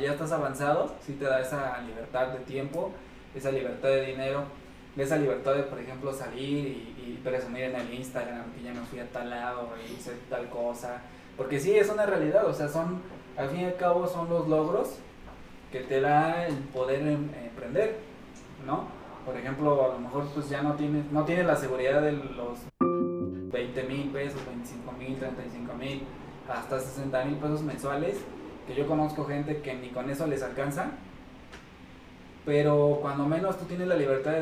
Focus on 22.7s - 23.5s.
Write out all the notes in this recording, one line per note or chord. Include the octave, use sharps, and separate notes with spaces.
F3 D6
F3
F#2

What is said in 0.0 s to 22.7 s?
ya estás avanzado, sí te da esa libertad de tiempo, esa libertad de dinero esa libertad de, por ejemplo, salir y, presumir en el Instagram que ya me fui a tal lado y hice tal cosa. Porque sí, es una realidad, o sea, son, al fin y al cabo, son los logros que te da el poder em, emprender, ¿no? Por ejemplo, a lo mejor pues ya no tienes, no tienes la seguridad de los